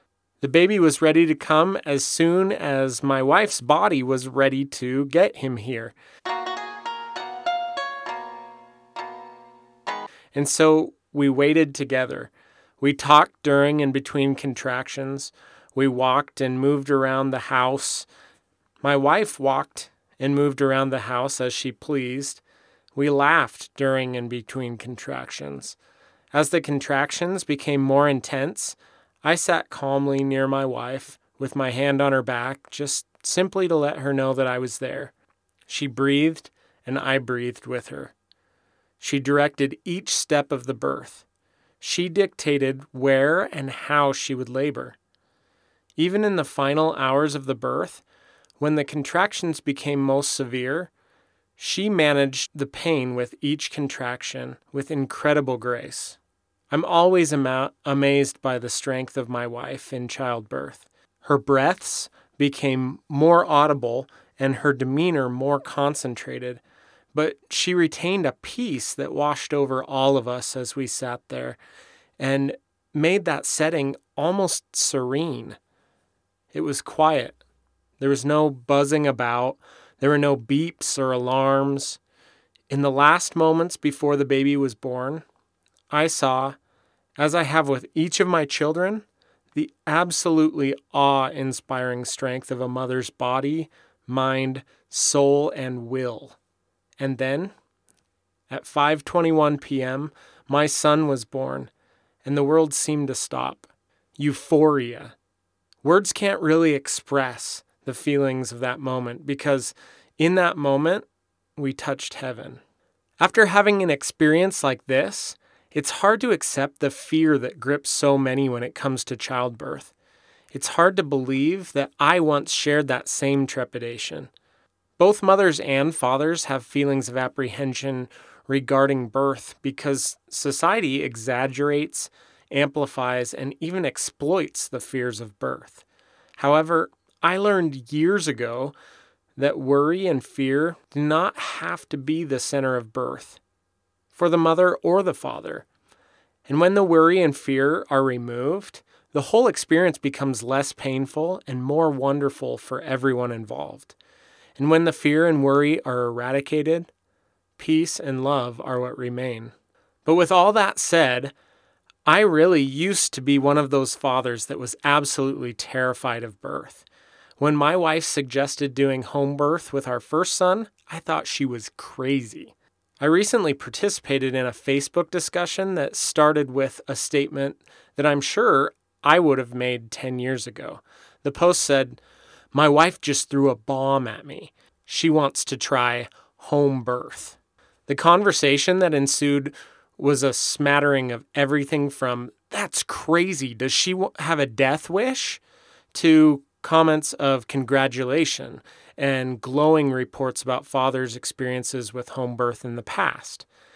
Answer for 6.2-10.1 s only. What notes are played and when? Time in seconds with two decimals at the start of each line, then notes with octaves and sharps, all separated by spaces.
6.25 B2 A#3 F#4
6.46 F#4
6.57 G#4
6.86 A#4
7.16 B2 A#3 F#5
7.46 F5
7.77 C#5
8.06 B2 A#3
8.96 B2 A#3
9.87 D#3 G#3 B3 B4